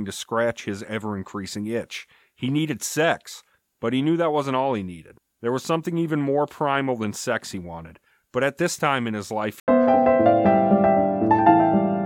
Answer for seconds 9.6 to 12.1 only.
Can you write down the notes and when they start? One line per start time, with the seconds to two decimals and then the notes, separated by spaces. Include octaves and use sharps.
9.68 B3 C5 E5
9.87 E5 G5
9.94 B3
10.06 C5 E5
10.19 A2
10.26 D5 F5
10.44 G3 E5 G5
10.71 G3
10.84 E5 G5
10.97 D4
11.21 A2
11.31 A5
11.38 G5
11.46 E3 F5 A5
11.59 E5 G5
11.73 G3